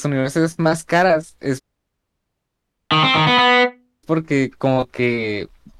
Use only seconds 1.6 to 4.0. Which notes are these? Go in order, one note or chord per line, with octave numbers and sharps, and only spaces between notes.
D#3
C4
D#3
B3
B3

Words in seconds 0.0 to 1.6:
universidades más caras es